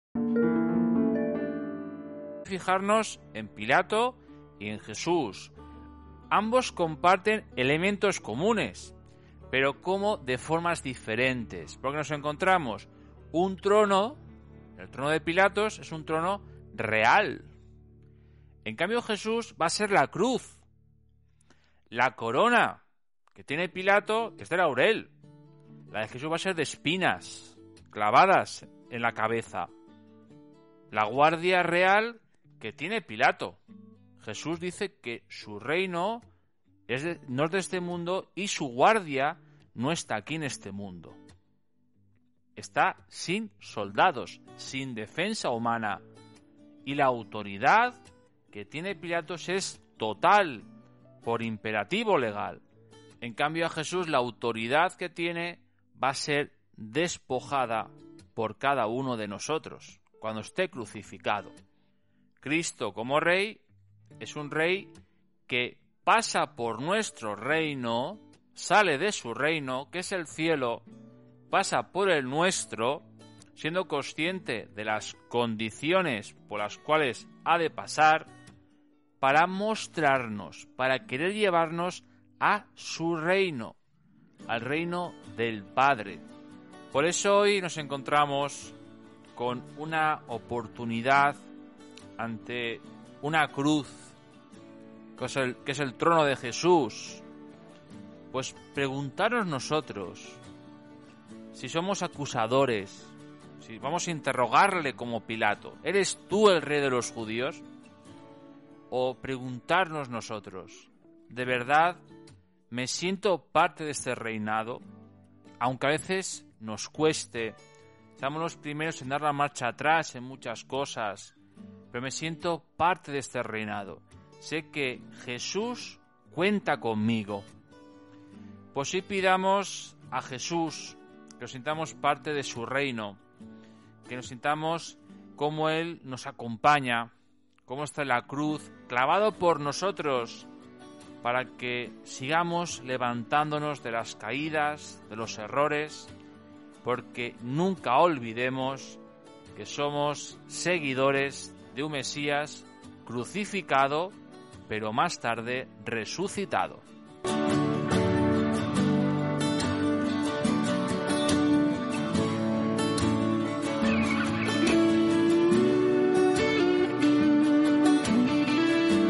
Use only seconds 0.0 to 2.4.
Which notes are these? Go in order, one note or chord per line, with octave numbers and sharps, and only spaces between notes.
D3 A#3
A#4
E3
E4
F3
A#3
A3 C#4
D5
D4 G4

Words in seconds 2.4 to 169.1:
fijarnos en Pilato y en Jesús. Ambos comparten elementos comunes, pero como de formas diferentes. Porque nos encontramos un trono, el trono de Pilatos es un trono real. En cambio Jesús va a ser la cruz. La corona que tiene Pilato es de laurel. La de Jesús va a ser de espinas, clavadas en la cabeza. La guardia real que tiene Pilato. Jesús dice que su reino es no es de este mundo y su guardia no está aquí en este mundo. Está sin soldados, sin defensa humana. Y la autoridad que tiene Pilatos es total, por imperativo legal. En cambio a Jesús la autoridad que tiene va a ser despojada por cada uno de nosotros cuando esté crucificado. Cristo como rey es un rey que pasa por nuestro reino, sale de su reino, que es el cielo, pasa por el nuestro, siendo consciente de las condiciones por las cuales ha de pasar, para mostrarnos, para querer llevarnos a su reino, al reino del Padre. Por eso hoy nos encontramos con una oportunidad ante una cruz, que es, el, trono de Jesús, pues preguntaros nosotros si somos acusadores, si vamos a interrogarle como Pilato, ¿eres tú el rey de los judíos? O preguntarnos nosotros, ¿de verdad me siento parte de este reinado? Aunque a veces nos cueste, seamos los primeros en dar la marcha atrás en muchas cosas, pero me siento parte de este reinado. Sé que Jesús cuenta conmigo. Pues sí pidamos a Jesús que nos sintamos parte de su reino, que nos sintamos como Él nos acompaña, como está en la cruz, clavado por nosotros, para que sigamos levantándonos de las caídas, de los errores, porque nunca olvidemos que somos seguidores de un Mesías crucificado, pero más tarde resucitado.